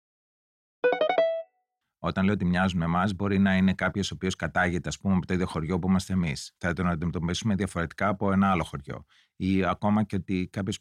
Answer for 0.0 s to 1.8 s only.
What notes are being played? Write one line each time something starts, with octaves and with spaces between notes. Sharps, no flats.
B4
F#5
D#5
F#5
E5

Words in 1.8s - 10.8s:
Όταν λέω ότι μοιάζουν με εμάς, μπορεί να είναι κάποιος ο οποίος κατάγεται, ας πούμε, από το ίδιο χωριό που είμαστε εμείς. Θα τον αντιμετωπίσουμε διαφορετικά από ένα άλλο χωριό. Ή ακόμα και ότι κάποιος